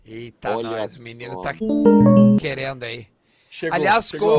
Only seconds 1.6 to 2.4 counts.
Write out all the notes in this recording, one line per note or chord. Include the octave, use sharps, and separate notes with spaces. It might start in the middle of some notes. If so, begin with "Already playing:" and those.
Already playing: A3
D4
G#3 A#4
B2
C#5
G#3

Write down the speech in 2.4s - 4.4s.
querendo aí. Chegou, Aliás, chegou.